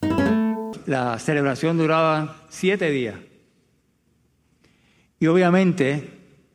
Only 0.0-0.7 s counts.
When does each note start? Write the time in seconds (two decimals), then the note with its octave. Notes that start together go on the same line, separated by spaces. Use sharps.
0.03 D#4
0.10 E4
0.18 C#4
0.26 A3